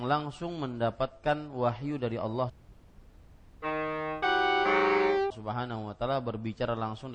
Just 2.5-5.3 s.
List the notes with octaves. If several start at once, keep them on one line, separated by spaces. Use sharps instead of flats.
D#3
F#3 E4 G4 F#5
G#2 F#3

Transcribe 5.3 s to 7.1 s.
Subhanahu wa taala berbicara langsung